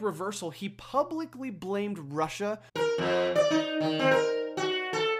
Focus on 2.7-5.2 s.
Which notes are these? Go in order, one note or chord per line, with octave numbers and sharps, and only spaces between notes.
A#4
F2
D5
D#4
D#3
C4
A#4
F#4
A4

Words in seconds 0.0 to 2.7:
reversal, he publicly blamed Russia,